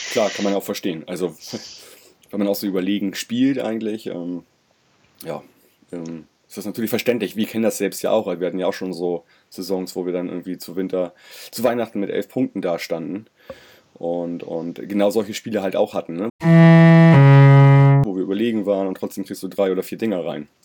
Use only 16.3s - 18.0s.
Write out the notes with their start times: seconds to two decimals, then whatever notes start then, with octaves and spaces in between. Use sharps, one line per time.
16.45 E3
17.13 C#3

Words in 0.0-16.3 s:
Klar, kann man auch verstehen. Also, wenn man auch so überlegen spielt eigentlich, ähm, ja, ähm, ist das natürlich verständlich. Wir kennen das selbst ja auch. Wir hatten ja auch schon so Saisons, wo wir dann irgendwie zu Winter, zu Weihnachten mit elf Punkten dastanden. Und, und genau solche Spiele halt auch hatten, ne?